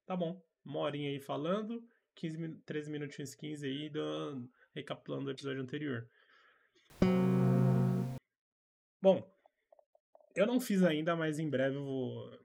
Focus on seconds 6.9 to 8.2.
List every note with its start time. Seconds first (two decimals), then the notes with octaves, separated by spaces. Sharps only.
7.02 C3 F#3 A#3